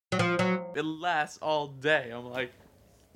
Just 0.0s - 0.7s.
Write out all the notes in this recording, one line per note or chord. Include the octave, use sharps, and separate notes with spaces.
F#3
F3
F#3